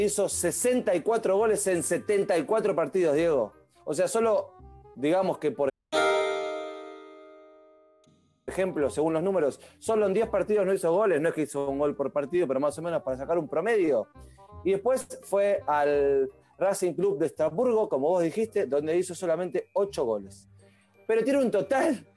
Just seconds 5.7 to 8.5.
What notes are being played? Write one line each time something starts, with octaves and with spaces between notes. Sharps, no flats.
D#4 G4 A4 A#4 F5